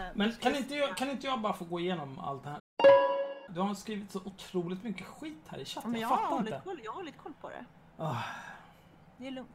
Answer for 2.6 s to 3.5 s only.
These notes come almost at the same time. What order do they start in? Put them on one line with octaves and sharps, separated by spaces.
A#5 C#5 B5